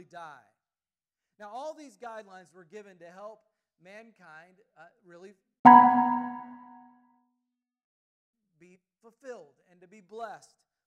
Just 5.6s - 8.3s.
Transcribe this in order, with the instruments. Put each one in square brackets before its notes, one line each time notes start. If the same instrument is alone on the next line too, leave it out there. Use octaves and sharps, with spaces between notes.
[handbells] B3 F#5 A#5 B5 G#6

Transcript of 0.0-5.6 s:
die. Now, all these guidelines were given to help mankind uh, really